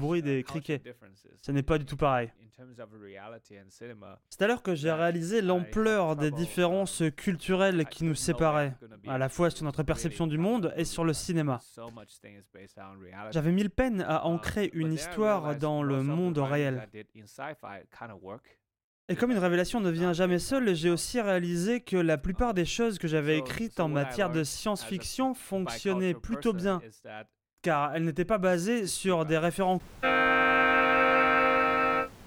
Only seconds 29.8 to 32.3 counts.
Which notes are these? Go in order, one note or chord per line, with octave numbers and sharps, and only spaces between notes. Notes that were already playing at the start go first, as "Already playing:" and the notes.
D#3 F3 C4